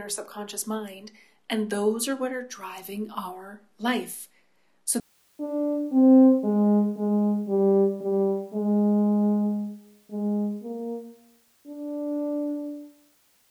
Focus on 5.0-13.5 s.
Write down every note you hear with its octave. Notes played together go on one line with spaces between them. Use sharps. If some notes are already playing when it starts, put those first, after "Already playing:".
D4
C4
G#3
G#3
G3
G3
G#3
G#3
A#3
D4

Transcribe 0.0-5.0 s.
our subconscious mind. And those are what are driving our life. So